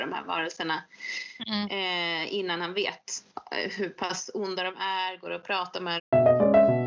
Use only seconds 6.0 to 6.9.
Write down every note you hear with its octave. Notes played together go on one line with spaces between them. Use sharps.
B2 E5
D#5
G#3 C#4 D5
E5
B2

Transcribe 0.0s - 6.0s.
de här varelserna Mm, eh, innan han vet eh, hur pass onda de är, går att prata med